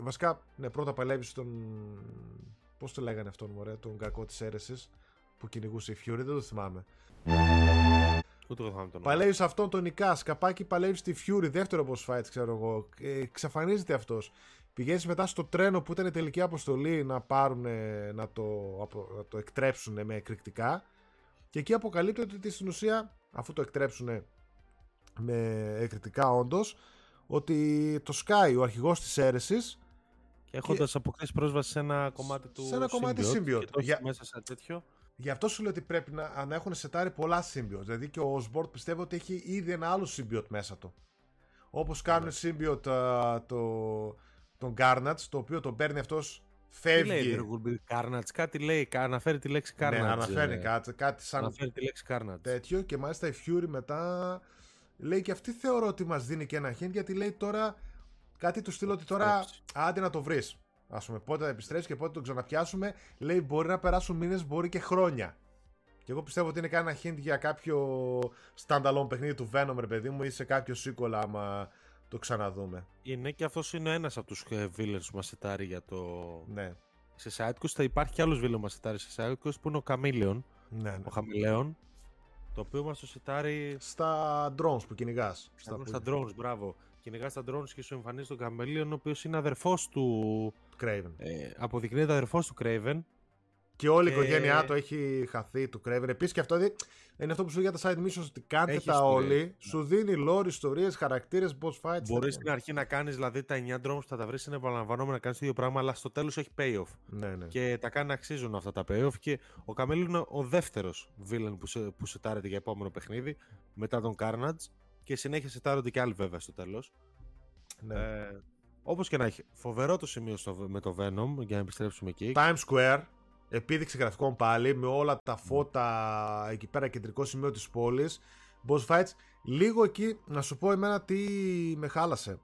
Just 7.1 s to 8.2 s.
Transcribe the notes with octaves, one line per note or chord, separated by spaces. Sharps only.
E2 A5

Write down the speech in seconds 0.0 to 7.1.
Βασικά, ναι, πρώτα παλεύει τον. Πώς το λέγανε αυτόν, μωρέ, τον κακό της αίρεσης που κυνηγούσε η Fury, δεν το θυμάμαι.